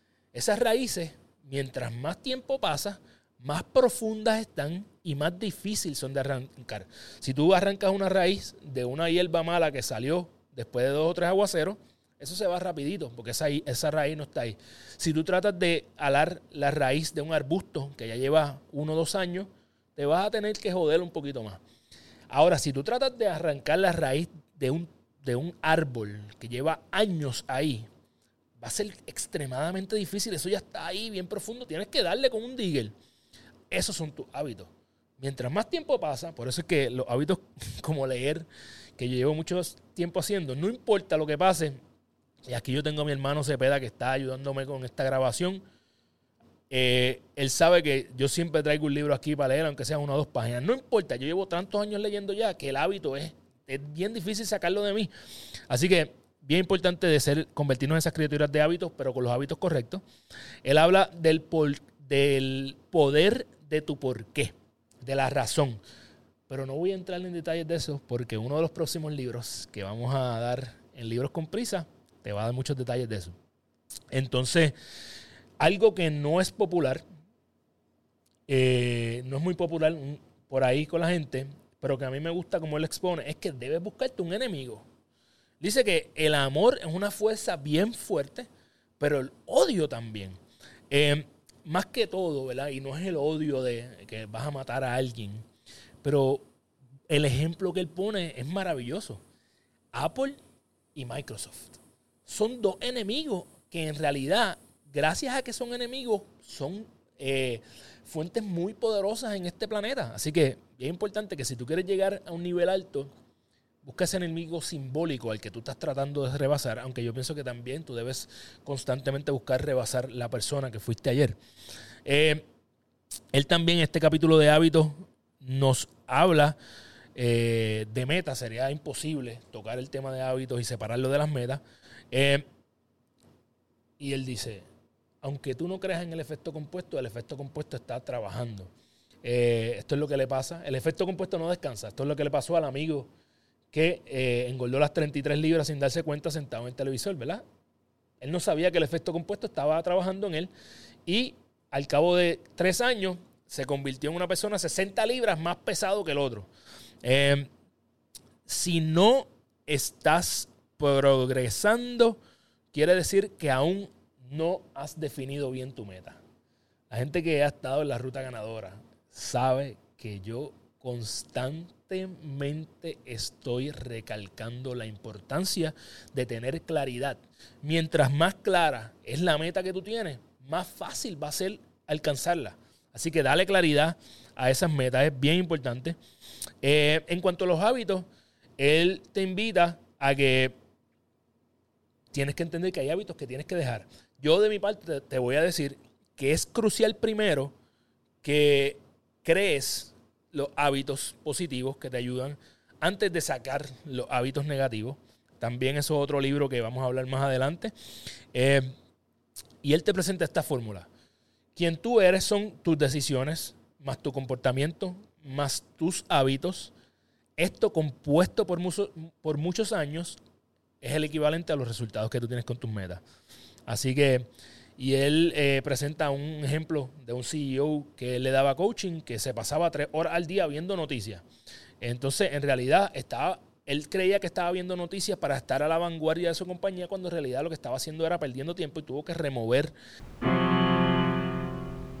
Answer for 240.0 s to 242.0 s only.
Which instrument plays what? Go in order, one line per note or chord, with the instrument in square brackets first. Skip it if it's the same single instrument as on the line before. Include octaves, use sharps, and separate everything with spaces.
[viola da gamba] C3 F3 F#3